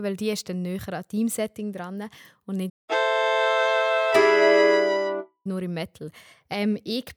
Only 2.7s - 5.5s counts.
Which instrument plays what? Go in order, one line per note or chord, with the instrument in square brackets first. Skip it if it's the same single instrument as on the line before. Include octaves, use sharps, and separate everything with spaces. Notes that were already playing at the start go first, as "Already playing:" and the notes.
[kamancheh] A4 C5 [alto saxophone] E5
[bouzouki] G3 D4 E4 [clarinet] G#4 [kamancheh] B5